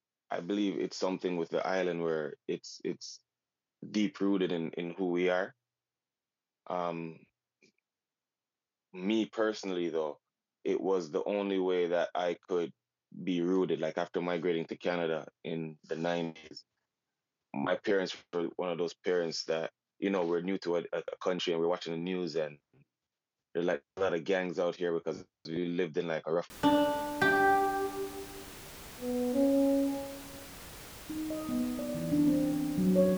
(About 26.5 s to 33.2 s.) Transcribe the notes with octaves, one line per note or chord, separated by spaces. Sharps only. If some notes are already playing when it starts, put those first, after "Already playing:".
D4
G4
B3
C#4
D#4
D#5
B3
D5
E3
D4
C4
C4
F#3
C#5